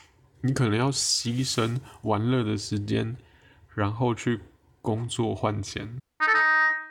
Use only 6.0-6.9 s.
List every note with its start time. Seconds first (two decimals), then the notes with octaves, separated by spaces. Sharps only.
6.21 D#4
6.28 A4
6.34 D#4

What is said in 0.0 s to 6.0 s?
你可能要牺牲玩乐的时间，然后去工作换钱。